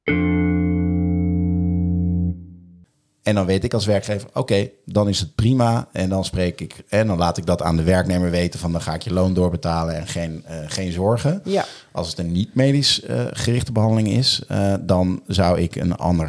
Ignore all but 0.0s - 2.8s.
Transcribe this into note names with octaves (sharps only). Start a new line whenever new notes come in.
F2 C#3 D4 A4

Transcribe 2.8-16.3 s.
En dan weet ik als werkgever, oké, dan is het prima. En dan spreek ik, en dan laat ik dat aan de werknemer weten van dan ga ik je loon doorbetalen en geen, eh, geen zorgen. Ja. Als het een niet medisch eh, gerichte behandeling is, eh, dan zou ik een ander